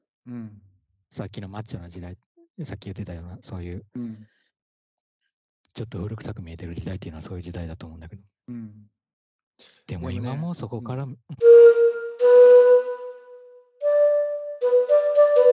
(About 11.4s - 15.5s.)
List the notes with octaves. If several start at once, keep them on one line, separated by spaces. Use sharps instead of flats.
A#4
B4
D5
B4
D5
D5
B4